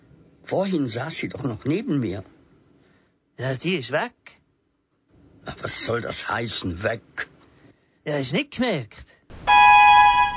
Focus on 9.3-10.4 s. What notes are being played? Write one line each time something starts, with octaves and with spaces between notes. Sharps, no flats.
G#5 B5